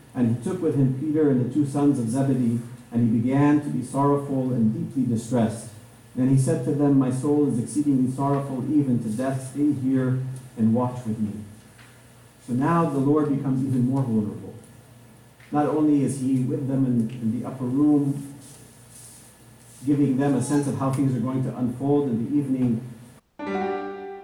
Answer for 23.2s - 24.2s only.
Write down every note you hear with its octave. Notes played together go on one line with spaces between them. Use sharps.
D4
G3
F#4
G4